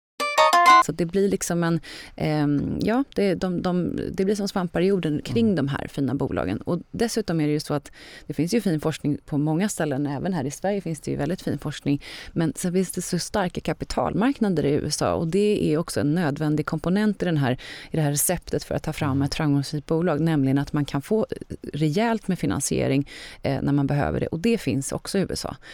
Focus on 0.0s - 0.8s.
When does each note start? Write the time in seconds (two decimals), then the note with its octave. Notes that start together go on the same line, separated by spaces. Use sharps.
0.20 D5
0.38 C#5 D#5 A5 A#5
0.53 F4
0.66 E4 F#5 C6